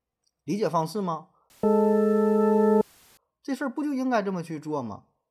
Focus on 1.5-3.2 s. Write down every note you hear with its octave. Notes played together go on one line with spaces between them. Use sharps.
G#3 A4